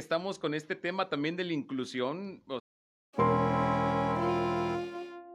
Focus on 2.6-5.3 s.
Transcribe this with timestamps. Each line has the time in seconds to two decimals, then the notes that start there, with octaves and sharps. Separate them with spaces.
3.18 E1 C4 C#4 E4 A#4 C6
4.20 F4